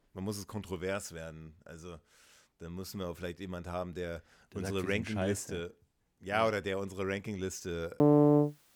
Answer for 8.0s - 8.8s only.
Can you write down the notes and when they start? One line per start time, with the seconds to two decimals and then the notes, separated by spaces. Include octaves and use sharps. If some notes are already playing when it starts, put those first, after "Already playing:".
Already playing: D3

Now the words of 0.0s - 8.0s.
man muss es kontrovers werden. Also dann müssen wir auch vielleicht jemand haben, der, der unsere Rankingliste ja, oder der unsere Rankingliste